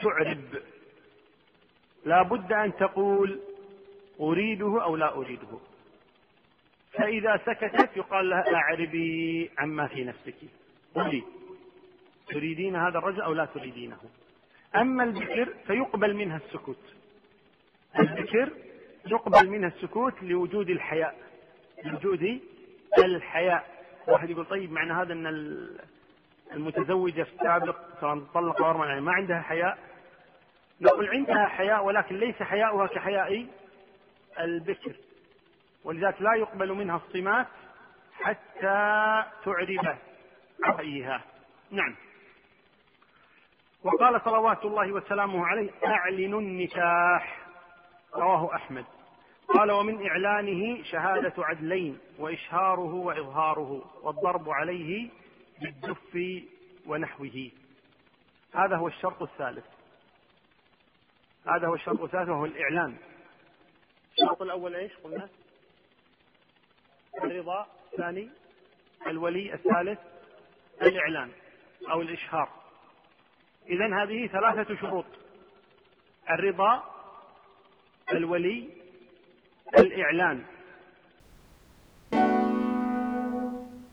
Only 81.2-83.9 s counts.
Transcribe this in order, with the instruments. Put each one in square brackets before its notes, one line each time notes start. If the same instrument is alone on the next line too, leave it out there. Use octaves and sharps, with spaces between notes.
[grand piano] A3 D4 F#4 [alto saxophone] B3